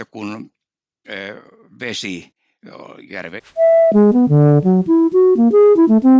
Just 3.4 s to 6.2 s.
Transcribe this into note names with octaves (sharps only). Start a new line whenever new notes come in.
E5
G#3
B3
D3
F#3
E4
F#4
A#3
G#4
E4
A3
C4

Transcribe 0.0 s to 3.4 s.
kun vesi järve,